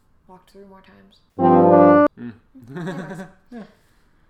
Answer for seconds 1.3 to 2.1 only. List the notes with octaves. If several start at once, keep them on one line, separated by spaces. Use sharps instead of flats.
G2 F3 C4
D4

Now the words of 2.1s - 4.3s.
Mm. Anyways.